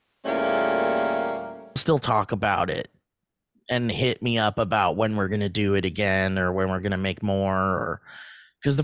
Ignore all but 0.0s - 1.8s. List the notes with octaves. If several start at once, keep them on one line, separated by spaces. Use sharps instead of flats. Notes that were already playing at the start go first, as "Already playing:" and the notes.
E2 A#2 G3 A3 A#3 C#4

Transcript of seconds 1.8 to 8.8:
still talk about it and hit me up about when we're gonna do it again or when we're gonna make more or because the